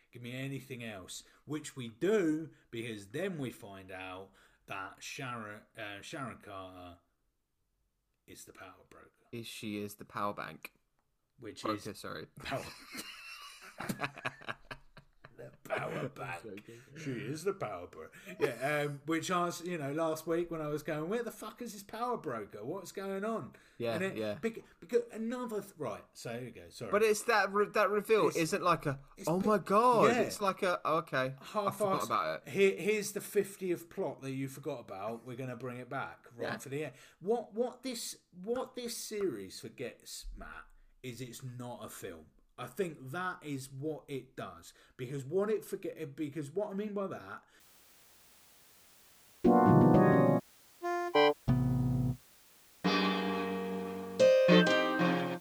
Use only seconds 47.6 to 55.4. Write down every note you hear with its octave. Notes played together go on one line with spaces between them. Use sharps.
F#3 A#3 B3 D4 F4 F#4
B2 D3 D#3 F3 G3 D#4
B3
G3 F4 C#5 D#5
C#4
F4
D3 G5 B5 C6
A1 C3 B3
F#2 A#3 G#4
C5 D5 D#5
F3 D#4 A4
C4 D#4 G4
C3 F3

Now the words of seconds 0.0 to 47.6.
Give me anything else, which we do because then we find out that Sharon uh, Sharon Carter is the power broker, Is she is the power bank? which Broker, is sorry. power. the power bank. She is the power broker. Yeah, um, which I was, you know, last week when I was going, where the fuck is this power broker? What's going on? Yeah, and then, yeah. Because, because another th- right. So here we go. Sorry, But it's that re- that reveal It's- isn't like a oh my god. yeah. It's like a okay. I half forgot assed- about it. Here, here's the fiftieth plot that you forgot about. We're going to bring it back right Yeah. for the end. What what this what this series forgets, Matt, is it's not a film. I think that is what it does. Because what it forget eh, because what I mean by that